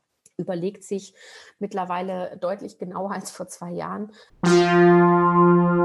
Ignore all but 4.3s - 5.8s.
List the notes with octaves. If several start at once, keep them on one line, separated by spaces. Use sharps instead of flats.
F3 F4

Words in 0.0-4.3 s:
überlegt sich mittlerweile deutlich genauer als vor zwei Jahren,